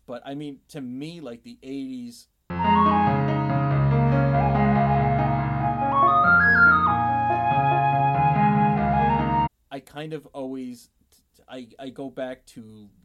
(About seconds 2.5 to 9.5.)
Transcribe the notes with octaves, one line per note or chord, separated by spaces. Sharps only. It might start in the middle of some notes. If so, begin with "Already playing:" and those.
Already playing: F2
A#5
G#3
C#6
D#4
G#5
C#3
D#4
C#3
C#2
A#3
C#4
C#2 F5
G#5
F5
G#3 G#5
F5
G#5
C#2
F5
G#5
A#2 F5
G#5
F5
D#4 G#5
F5
A#2
A#2 G#5
C#4 G#5
C#6
F4
D#6
F2 F6
A#3 G#6
F6
D#4
D#6
A#2 G#5
C#4
F4
C#3
F4
C#3
D#2
G#3
D#2
C#2 F5
G#5
A#3
A#5
D#4
A#5